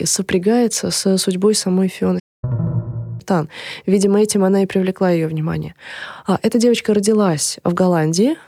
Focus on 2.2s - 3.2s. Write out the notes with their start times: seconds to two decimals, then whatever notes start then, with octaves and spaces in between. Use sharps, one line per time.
2.44 B2
2.51 A#2
2.59 E3
2.67 B2
2.74 A#2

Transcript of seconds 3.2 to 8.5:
Тан. Видимо, этим она и привлекла ее внимание. А, эта девочка родилась в Голландии,